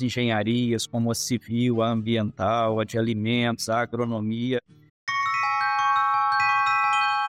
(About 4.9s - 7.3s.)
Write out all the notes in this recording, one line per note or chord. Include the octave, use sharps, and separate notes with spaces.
C#6 A#6 C#7
E6 C#7
B6 D#7
G#5
G6
C#6
E6
G#5
G6
B6 D#7
C#6
E6 B6 D#7
G#5
D#7 G7
G6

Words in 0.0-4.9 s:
engenharias, como a civil, a ambiental, a de alimentos, a agronomia.